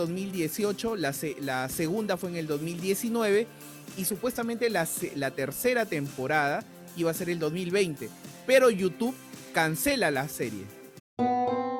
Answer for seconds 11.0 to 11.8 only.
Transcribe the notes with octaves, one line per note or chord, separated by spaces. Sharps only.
B3
C4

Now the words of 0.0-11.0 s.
2018, la, se- la segunda fue en el 2019 y supuestamente la, la tercera temporada iba a ser el 2020. Pero YouTube cancela la serie.